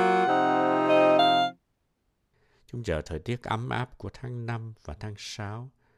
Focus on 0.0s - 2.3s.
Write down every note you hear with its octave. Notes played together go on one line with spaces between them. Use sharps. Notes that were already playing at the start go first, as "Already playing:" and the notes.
Already playing: F#3 A#3 F4 F#5
C3 F3 C4 D#4
D#5
F5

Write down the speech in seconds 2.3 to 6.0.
Chúng chờ thời tiết ấm áp của tháng 5 và tháng 6.